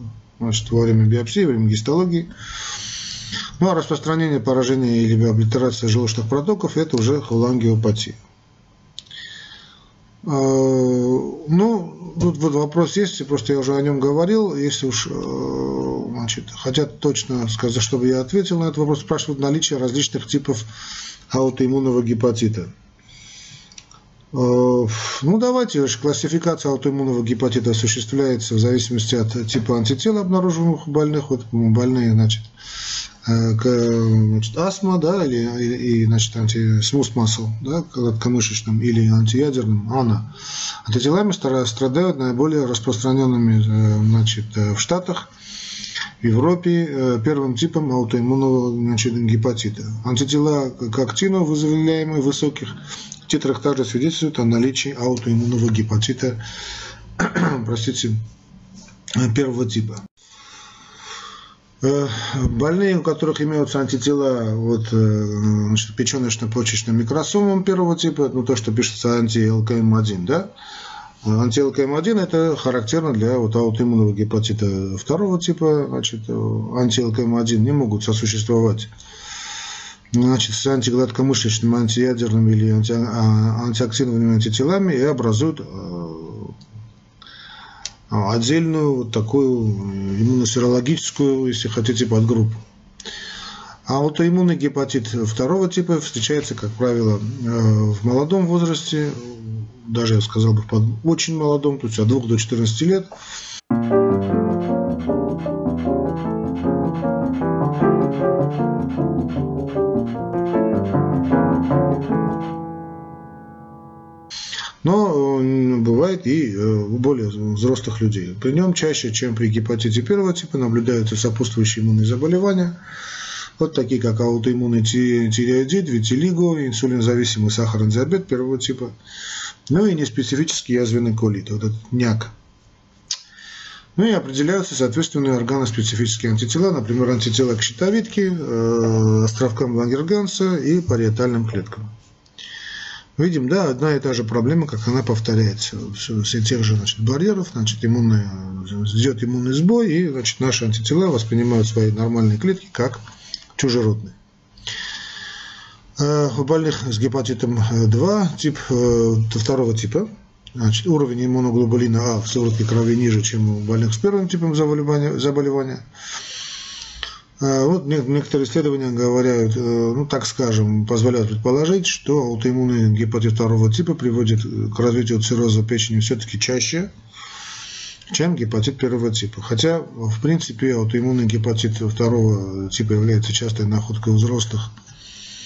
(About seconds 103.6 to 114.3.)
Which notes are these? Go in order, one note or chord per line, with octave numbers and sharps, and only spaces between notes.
A#2
G3 D4 G4
G2
F3 A3
F3
A#3 C#4
E2
C#3 G3 A#3 D4
E3
G3 D4
E2
C#3 G3 C#4 F4
E3
A3 E4 A4
F2
C#3 F3 A#3
E3
A#3 C#4
F2
E3 G3
D3
F3 A3 E4 G4
C#3
F3 C#4 G4
D3
F3 A#3
F2
D3 F3 A3 E4
E2
D3 G3
C#3
G3 D4 G4
A#2
F3 A#3
F3
A3 C#4 E4 A4
G2
D3 F3
F2
C#3 E3 A#3
F2
D3 F3 C#4
C#3
E3 A3
E3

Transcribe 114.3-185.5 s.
но бывает и э, у более взрослых людей. При нем чаще, чем при гепатите первого типа, наблюдаются сопутствующие иммунные заболевания, вот такие как аутоиммунный тиреоидит, витилиго, инсулинозависимый сахарный диабет первого типа, ну и неспецифический язвенный колит, вот этот няк. Ну и определяются соответственные органоспецифические антитела, например, антитела к щитовидке, э, островкам Лангерганса и париетальным клеткам. Видим, да, одна и та же проблема, как она повторяется. Все тех же значит, барьеров, значит, иммунный, идет иммунный сбой, и значит, наши антитела воспринимают свои нормальные клетки как чужеродные. Э, у больных с гепатитом 2, тип, э, второго типа, Значит, уровень иммуноглобулина А в сыворотке крови ниже, чем у больных с первым типом заболевания. заболевания. Вот некоторые исследования говорят, э, ну так скажем, позволяют предположить, что аутоиммунный гепатит второго типа приводит к развитию цирроза печени все-таки чаще, чем гепатит первого типа. Хотя, в принципе, аутоиммунный гепатит второго типа является частой находкой у взрослых